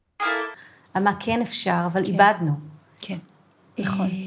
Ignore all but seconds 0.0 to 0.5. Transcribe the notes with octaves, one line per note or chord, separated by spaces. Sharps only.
A#3 E4 G#4 A4